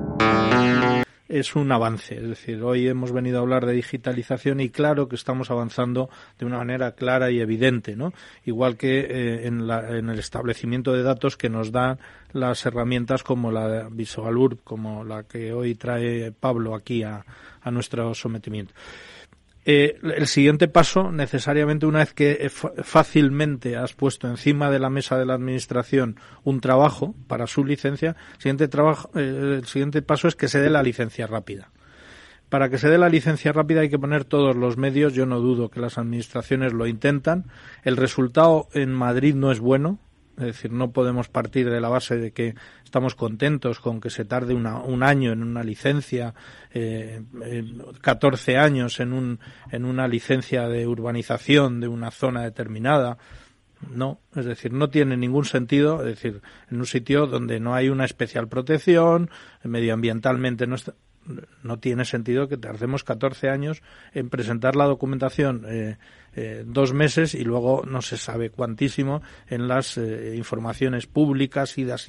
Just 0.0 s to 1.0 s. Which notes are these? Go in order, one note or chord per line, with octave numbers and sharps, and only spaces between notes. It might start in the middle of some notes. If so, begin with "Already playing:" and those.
Already playing: E1 D2 G3
D3
A2
G3
B2 B3
C#3
B2